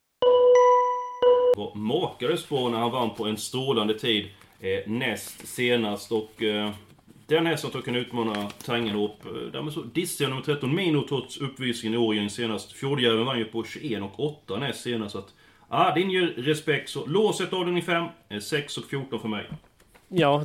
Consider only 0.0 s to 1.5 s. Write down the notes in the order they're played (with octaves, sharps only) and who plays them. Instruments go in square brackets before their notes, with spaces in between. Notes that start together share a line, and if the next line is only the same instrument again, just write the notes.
[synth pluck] B4
B5
B4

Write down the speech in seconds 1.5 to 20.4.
var makalöst bra när han vann på en strålande tid eh, näst senast. Och eh, den hästen tror jag kan utmana Tangenhop. Därmed så dissar jag nummer 13, Mino, trots uppvisningen i Årjäng senast. Fjordjärven vann ju på 21 och 8 näst senast. Så att, ah, det inger respekt. Så låset avdelning 5, 6 och 14 för mig. Ja,